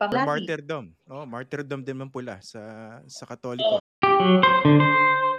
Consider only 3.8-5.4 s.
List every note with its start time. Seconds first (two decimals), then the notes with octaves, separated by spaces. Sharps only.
4.03 G4
4.20 F#3
4.43 C5
4.65 D3
4.80 C5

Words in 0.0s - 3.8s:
Or pamlati. martyrdom. Oh, martyrdom din man pula sa sa Katoliko. Oo,